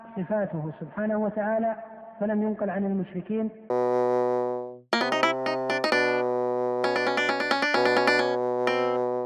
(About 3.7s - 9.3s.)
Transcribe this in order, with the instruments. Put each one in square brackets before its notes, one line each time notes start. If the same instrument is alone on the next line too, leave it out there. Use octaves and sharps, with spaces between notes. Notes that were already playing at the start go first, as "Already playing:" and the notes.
Already playing: [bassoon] B2
[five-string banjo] A#3
[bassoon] C3 [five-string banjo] B3
[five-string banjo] D#4
E4
D#4
D4
D#4
[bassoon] B2 [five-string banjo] D4
[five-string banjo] C#4
D4
C#4
D4
C#4
D4
C#4
D4
[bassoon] B2 [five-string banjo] C#4
[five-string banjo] D4
C#4
D4
C#4
C4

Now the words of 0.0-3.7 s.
صفاته سبحانه وتعالى فلم ينقل عن المشركين